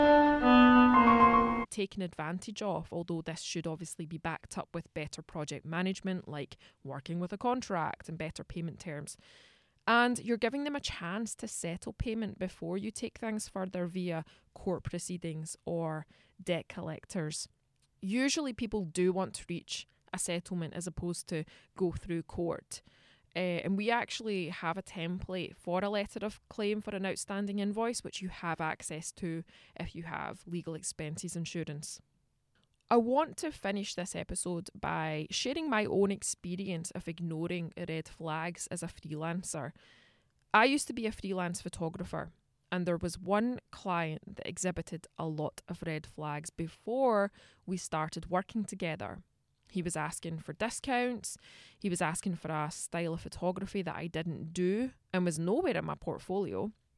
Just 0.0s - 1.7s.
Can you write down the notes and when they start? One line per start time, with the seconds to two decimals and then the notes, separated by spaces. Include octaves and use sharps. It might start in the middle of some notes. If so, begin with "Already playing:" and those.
Already playing: D4 A5
0.42 B3
0.94 A#3 C6
1.07 C#6
1.20 C6
1.33 C#6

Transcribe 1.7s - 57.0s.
taken advantage of, although this should obviously be backed up with better project management, like working with a contract and better payment terms. And you're giving them a chance to settle payment before you take things further via court proceedings or debt collectors. Usually, people do want to reach a settlement as opposed to go through court. Uh, and we actually have a template for a letter of claim for an outstanding invoice, which you have access to if you have legal expenses insurance. I want to finish this episode by sharing my own experience of ignoring red flags as a freelancer. I used to be a freelance photographer, and there was one client that exhibited a lot of red flags before we started working together. He was asking for discounts, he was asking for a style of photography that I didn't do and was nowhere in my portfolio.